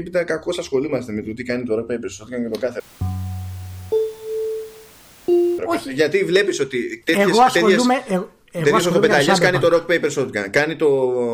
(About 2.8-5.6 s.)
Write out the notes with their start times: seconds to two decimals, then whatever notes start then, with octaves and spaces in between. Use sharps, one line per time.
3.01 F#2
3.92 A4
5.28 F4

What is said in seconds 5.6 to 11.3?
Rock Γιατί βλέπεις ότι τέτοιε. Εγώ ασχολούμαι. Τέτοιε ορθοπεταλιέ κάνει το Rock Paper Shotgun. Κάνει το,